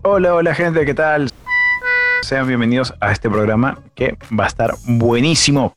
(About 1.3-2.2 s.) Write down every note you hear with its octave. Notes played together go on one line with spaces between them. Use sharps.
B5
B4